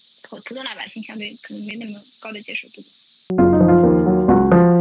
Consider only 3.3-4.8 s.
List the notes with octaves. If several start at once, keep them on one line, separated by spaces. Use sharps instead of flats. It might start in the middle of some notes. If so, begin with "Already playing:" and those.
Already playing: F#3
F#1 F4
D#4
F3
F4
D#2
F#3
C#2 F#4
F3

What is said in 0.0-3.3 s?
普普通老百姓相对可能没那么高的接受度。